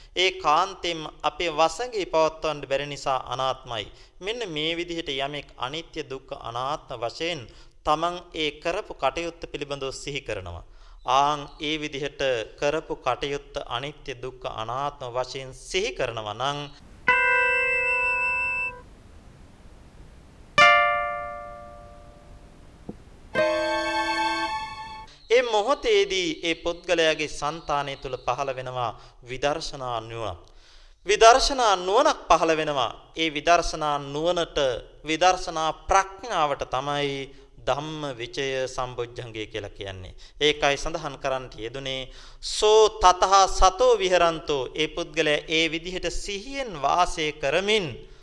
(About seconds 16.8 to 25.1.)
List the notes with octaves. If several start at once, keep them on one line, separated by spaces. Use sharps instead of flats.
B4 C5 E7
D5 F5
E4 C5 D#5 A5 C#6 G6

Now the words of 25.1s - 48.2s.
ඒ මොහොතේදී ඒ පුද්ගලයාගේ సంతානය තුල පහළ වෙනවා විදර්ශනා නුවණ. විදර්ශනා නුවණක් පහළ වෙනවා. ඒ විදර්ශනා නුවණට විදර්ශනා ප්‍රඥාවට තමයි ධම්ම විචය සම්බොජ්ජංගය කියලා කියන්නේ. ඒකයි සඳහන් කරන්නට යෙදුනේ සෝ තතහ සතෝ විහරන්තෝ ඒ පුද්ගලයා ඒ විදිහට සිහියෙන් වාසය කරමින්